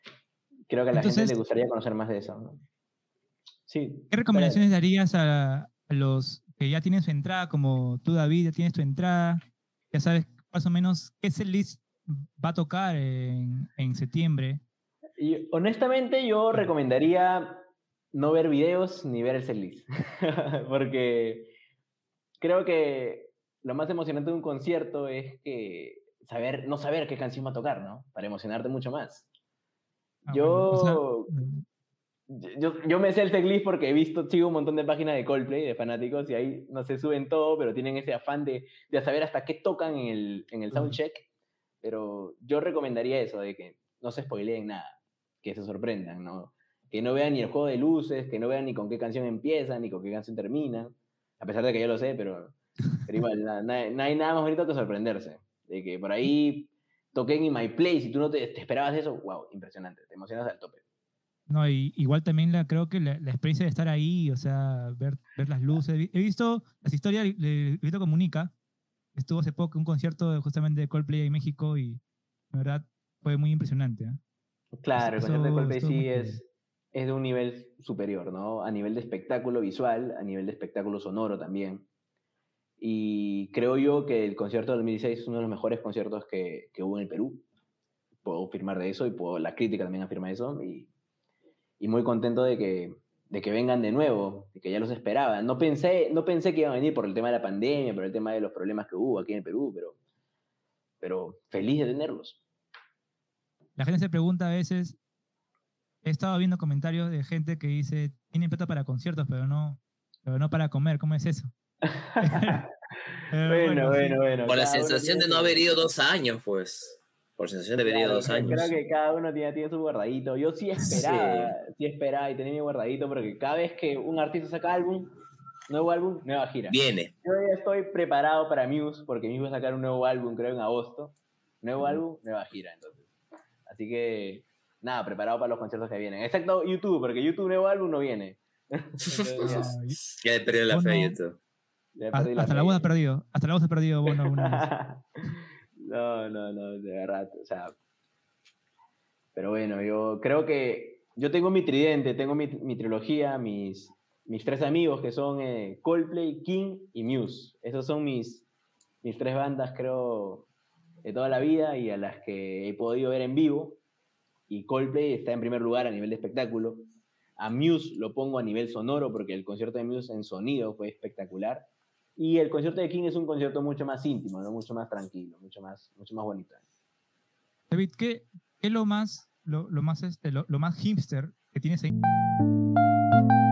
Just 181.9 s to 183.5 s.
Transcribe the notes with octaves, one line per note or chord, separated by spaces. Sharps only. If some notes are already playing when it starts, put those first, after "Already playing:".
Already playing: A#2 F3 A3
G5
A2 A3 D4
F5
A#2 A3 C4 F5
G5